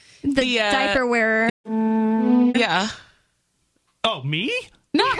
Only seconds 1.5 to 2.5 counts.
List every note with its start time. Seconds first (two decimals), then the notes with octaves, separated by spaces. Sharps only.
1.68 A3
2.16 B3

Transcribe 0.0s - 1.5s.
the, the, uh, diaper wearer.